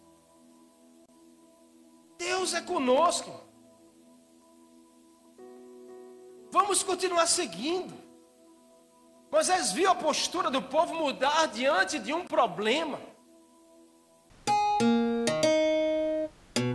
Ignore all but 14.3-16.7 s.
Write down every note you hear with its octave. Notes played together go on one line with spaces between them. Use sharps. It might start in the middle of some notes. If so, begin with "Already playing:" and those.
G#4
A#3
D#3
D#4
B2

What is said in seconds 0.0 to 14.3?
Deus é conosco. Vamos continuar seguindo. Moisés viu a postura do povo mudar diante de um problema.